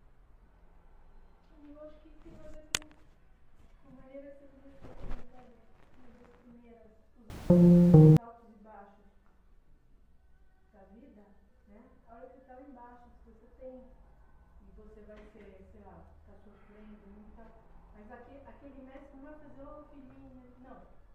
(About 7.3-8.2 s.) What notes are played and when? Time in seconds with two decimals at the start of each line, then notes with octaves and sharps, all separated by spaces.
7.50 F3
7.94 D#3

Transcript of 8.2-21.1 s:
altos e baixos da vida, né? A hora que você está lá embaixo, se você tem, e você vai ser, sei lá, está sofrendo, não tá, mas aquele, aquele mestre não vai fazer, ô oh, filhinho, não.